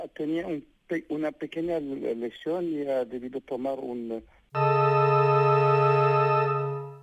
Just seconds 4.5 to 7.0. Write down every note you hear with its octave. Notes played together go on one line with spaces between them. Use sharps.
C#3 A4 D#5 E6